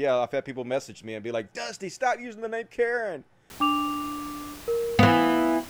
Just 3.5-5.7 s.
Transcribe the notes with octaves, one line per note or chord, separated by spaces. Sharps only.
D4 D6 F7
A#4
E3 B3 F5 F#6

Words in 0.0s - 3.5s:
Yeah, I've had people message me and be like, Dusty, stop using the name Karen.